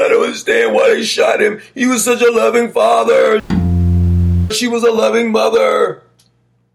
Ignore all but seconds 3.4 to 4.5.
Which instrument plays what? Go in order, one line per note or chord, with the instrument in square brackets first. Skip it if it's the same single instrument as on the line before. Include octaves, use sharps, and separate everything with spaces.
[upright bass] F2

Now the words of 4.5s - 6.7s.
She was a loving mother.